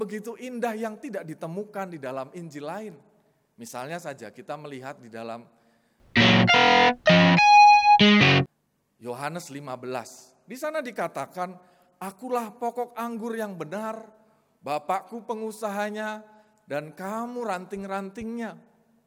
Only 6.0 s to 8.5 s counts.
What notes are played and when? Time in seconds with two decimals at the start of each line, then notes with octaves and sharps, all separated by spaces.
6.17 A#2 F#3
6.50 B3 F5
7.07 F3 D#5
7.38 G#5
8.01 G#3
8.21 C#3 F#3